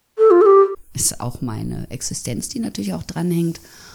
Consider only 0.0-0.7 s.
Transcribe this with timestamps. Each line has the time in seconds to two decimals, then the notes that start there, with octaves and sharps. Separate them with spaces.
0.18 A4
0.31 F4
0.41 A4
0.46 G4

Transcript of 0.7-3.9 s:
ist auch meine Existenz, die natürlich auch dranhängt.